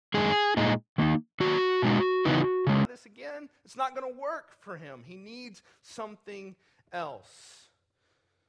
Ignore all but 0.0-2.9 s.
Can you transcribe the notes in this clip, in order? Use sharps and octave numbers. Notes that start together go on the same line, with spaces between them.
F#2 D#3 G#3 G#4
A#2 G#3 D#4
D#3 A#3 D#4
D#3 F#3 A#3 F#4
B2 G#3 D#4
C#3 E3 B3 D#4
C#3 G#3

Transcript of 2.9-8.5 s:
this again? It's not going to work for him. He needs something else.